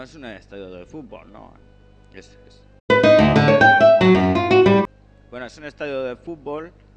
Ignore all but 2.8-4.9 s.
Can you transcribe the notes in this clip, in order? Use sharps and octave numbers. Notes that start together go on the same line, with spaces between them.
B4
D#4
D2
D3
C#5
G5
E5
F#3
F#2
F4
F#4
G3